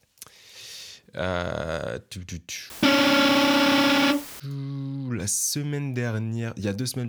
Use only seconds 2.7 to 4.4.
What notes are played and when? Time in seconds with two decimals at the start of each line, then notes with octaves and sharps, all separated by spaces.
2.83 C#4 D4